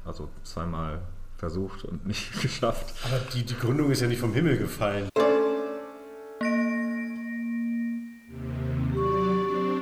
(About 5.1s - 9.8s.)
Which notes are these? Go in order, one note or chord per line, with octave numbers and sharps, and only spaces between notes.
A3 C#4 D4 C5 D5
A#3 A#6 D7
D#2 C3
F#3 G4 D5 C#6
C4 D4